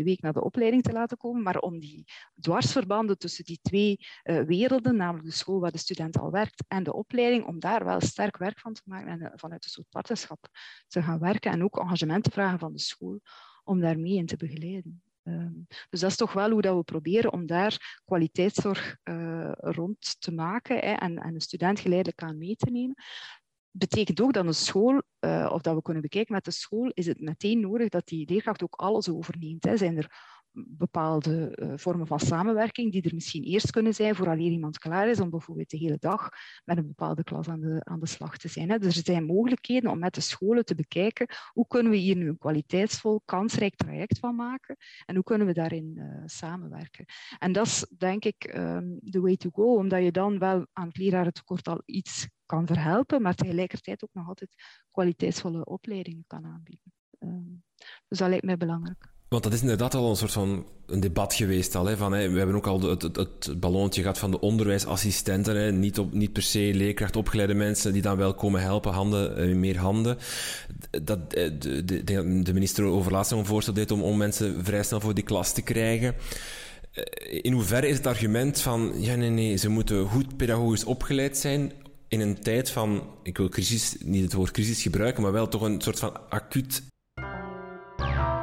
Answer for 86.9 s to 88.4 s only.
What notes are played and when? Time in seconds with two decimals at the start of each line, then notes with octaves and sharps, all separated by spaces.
87.17 C2 G3 F5
87.34 F#3
87.99 C#2 B2 C#5 D5 G5
88.17 E4 A#5 D6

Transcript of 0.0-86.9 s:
de week naar de opleiding te laten komen, maar om die dwarsverbanden tussen die twee uh, werelden, namelijk de school waar de student al werkt en de opleiding, om daar wel sterk werk van te maken en uh, vanuit een soort partnerschap te gaan werken en ook engagement vragen van de school om daarmee in te begeleiden. Um, dus dat is toch wel hoe dat we proberen om daar kwaliteitszorg uh, rond te maken hè, en, en de student geleidelijk aan mee te nemen. Betekent ook dat een school, uh, of dat we kunnen bekijken met de school, is het meteen nodig dat die leerkracht ook alles overneemt. Hè. Zijn er bepaalde uh, vormen van samenwerking die er misschien eerst kunnen zijn vooraleer iemand klaar is om bijvoorbeeld de hele dag met een bepaalde klas aan de, aan de slag te zijn. Hè. Dus er zijn mogelijkheden om met de scholen te bekijken hoe kunnen we hier nu een kwaliteitsvol, kansrijk traject van maken en hoe kunnen we daarin uh, samenwerken. En dat is denk ik um, the way to go, omdat je dan wel aan het lerarentekort al iets kan verhelpen, maar tegelijkertijd ook nog altijd kwaliteitsvolle opleidingen kan aanbieden. Um, dus dat lijkt mij belangrijk. Want dat is inderdaad al een soort van een debat geweest al. Hè, van, hè, we hebben ook al het, het, ballonnetje gehad van de onderwijsassistenten. Hè, niet, op, niet per se leerkracht opgeleide mensen die dan wel komen helpen, handen, meer handen. Dat, de, de, de minister over laatst een voorstel deed om, om mensen vrij snel voor die klas te krijgen. In hoeverre is het argument van, ja nee nee, ze moeten goed pedagogisch opgeleid zijn in een tijd van, ik wil crisis, niet het woord crisis gebruiken, maar wel toch een soort van acuut